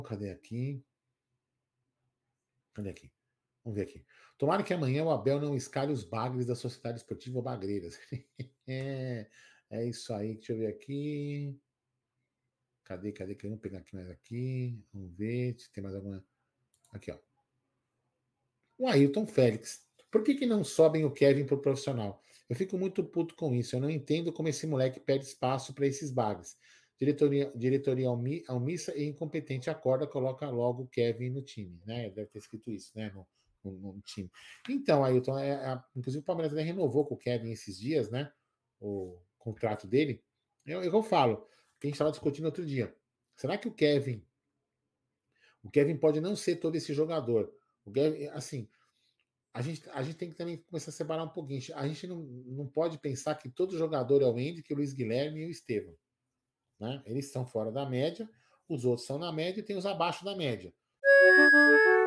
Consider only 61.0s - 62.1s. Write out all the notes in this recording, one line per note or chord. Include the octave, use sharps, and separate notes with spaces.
C#5 G#6
F#4
D4
D4
A4
F#4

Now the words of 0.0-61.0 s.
Cadê aqui? Cadê aqui? Vamos ver aqui. Tomara que amanhã o Abel não escalhe os bagres da Sociedade Esportiva Bagreiras. é, é isso aí. Deixa eu ver aqui. Cadê, cadê? Vamos pegar aqui mais aqui. Vamos ver se tem mais alguma. Aqui, ó. O Ailton Félix. Por que, que não sobem o Kevin para o profissional? Eu fico muito puto com isso. Eu não entendo como esse moleque perde espaço para esses bagres. Diretoria, diretoria omissa e incompetente acorda, coloca logo o Kevin no time, né? Deve ter escrito isso, né? No, no, no time. Então, Ailton, é, é, inclusive o Palmeiras renovou com o Kevin esses dias, né? O contrato dele. Eu, eu falo, que a gente estava discutindo outro dia. Será que o Kevin. O Kevin pode não ser todo esse jogador. O Kevin, assim, a gente, a gente tem que também começar a separar um pouquinho. A gente não, não pode pensar que todo jogador é o Andy, que o Luiz Guilherme e o Estevam. Né? Eles estão fora da média, os outros são na média e tem os abaixo da média.